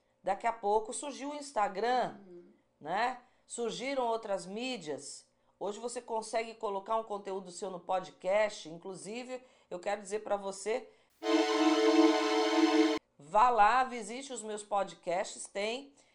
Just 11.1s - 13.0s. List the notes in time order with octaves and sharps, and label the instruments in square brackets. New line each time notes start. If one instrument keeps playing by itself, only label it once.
[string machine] D#4 E4 A4 F#5 C6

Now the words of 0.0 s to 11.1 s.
Daqui a pouco surgiu o Instagram, uhum. né? Surgiram outras mídias. Hoje você consegue colocar um conteúdo seu no podcast. Inclusive, eu quero dizer para você,